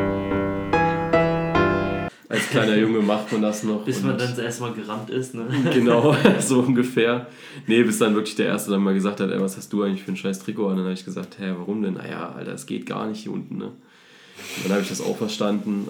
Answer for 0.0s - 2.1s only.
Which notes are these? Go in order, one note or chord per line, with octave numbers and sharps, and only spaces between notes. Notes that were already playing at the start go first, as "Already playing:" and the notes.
Already playing: G2 E3
G2
E3 G#5
E3 E5
G2 F4